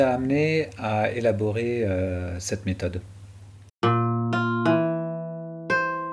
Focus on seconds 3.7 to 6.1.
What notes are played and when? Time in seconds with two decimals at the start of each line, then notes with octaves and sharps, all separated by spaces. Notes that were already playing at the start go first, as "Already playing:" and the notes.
3.83 A#2
4.33 F4
4.65 E3
5.70 C5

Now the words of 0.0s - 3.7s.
a amené à élaborer euh, cette méthode?